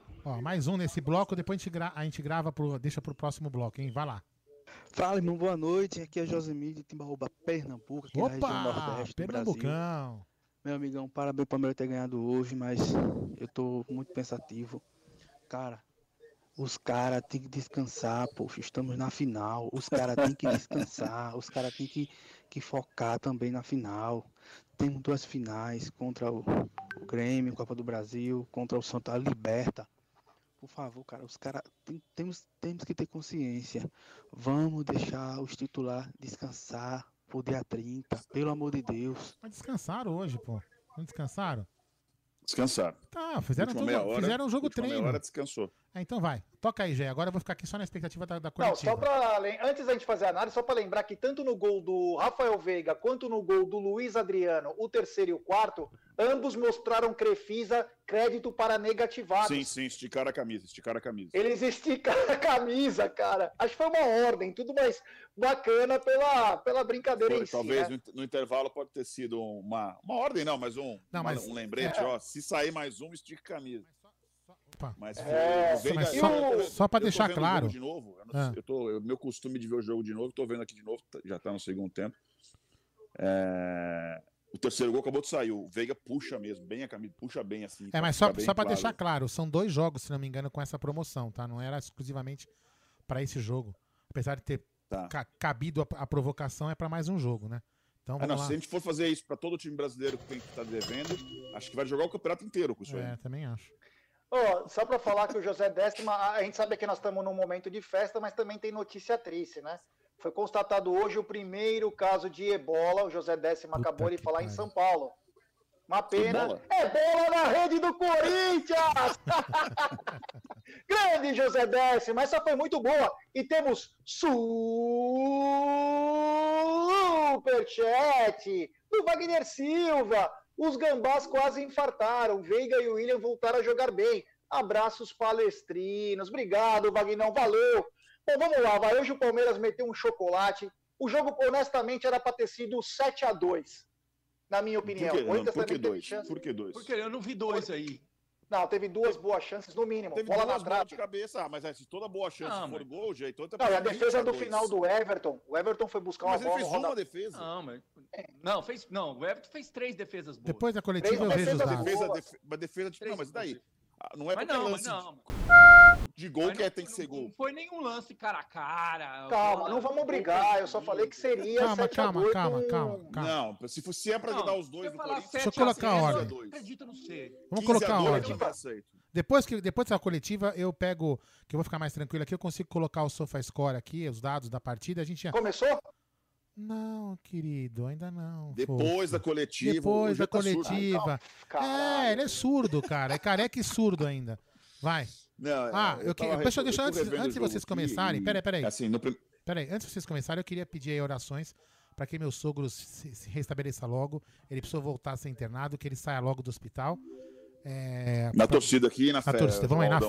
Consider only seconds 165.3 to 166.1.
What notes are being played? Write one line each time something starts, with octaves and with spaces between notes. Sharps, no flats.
F5